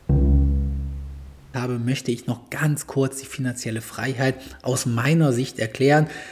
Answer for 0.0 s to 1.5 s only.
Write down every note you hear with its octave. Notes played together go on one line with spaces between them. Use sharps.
C#2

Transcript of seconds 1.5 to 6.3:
habe, möchte ich noch ganz kurz die finanzielle Freiheit aus meiner Sicht erklären.